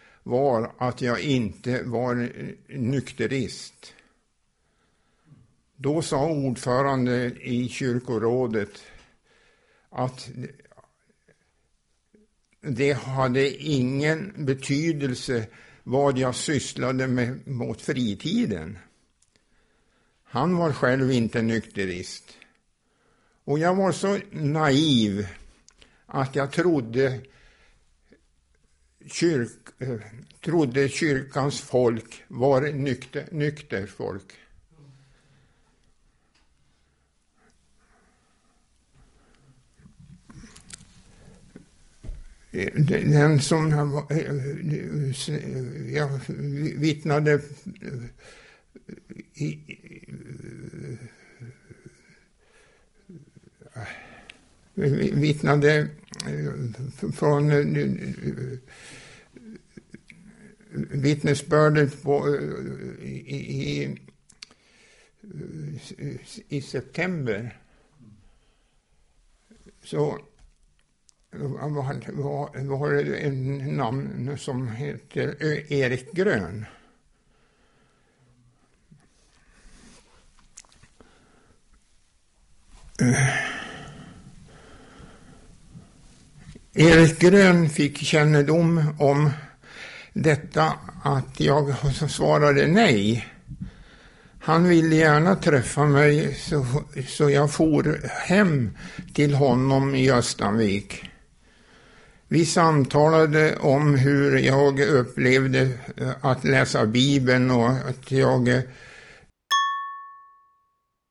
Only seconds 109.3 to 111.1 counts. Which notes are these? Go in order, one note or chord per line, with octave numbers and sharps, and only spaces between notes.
C#6 A6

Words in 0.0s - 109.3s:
var att jag inte var nykterist. Då sa ordförande i kyrkorådet att det hade ingen betydelse vad jag sysslade med mot fritiden. Han var själv inte nykterist. Och jag var så naiv att jag trodde, kyrk, eh, trodde kyrkans folk var nykter, nykter folk. Den som jag eh, vittnade eh, i, vittnade eh, från eh, eh, vittnesbördet på, i, i, i september så var, var det en namn som heter Erik Grön. Erik Grön fick kännedom om detta att jag svarade nej. Han ville gärna träffa mig så, så jag for hem till honom i Östanvik. Vi samtalade om hur jag upplevde eh, att läsa Bibeln och att jag eh,